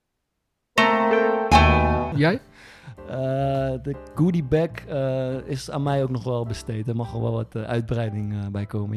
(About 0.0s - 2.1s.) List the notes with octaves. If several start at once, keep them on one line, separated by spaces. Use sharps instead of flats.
A3 A#3 C4 A#4 A#5
A4 G5
D#2 B2 A3 G5 G#5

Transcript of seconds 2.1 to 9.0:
Jij? Eh, de goodie bag eh, is aan mij ook nog wel besteed. Er mag er wel wat eh, uitbreiding eh, bij komen.